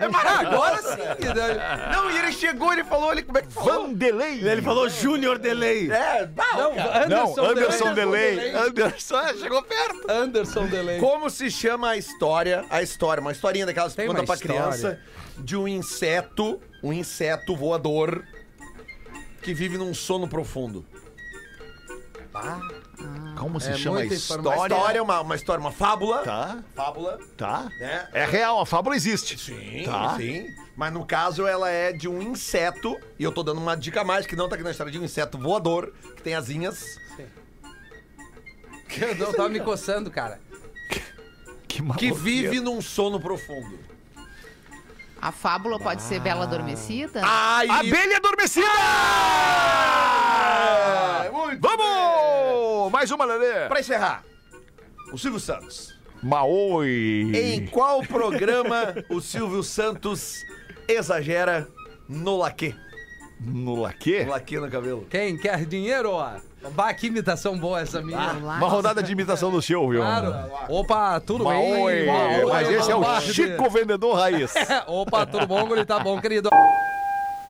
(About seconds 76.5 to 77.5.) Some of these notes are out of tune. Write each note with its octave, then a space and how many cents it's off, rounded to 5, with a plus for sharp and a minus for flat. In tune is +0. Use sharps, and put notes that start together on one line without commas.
G5 +30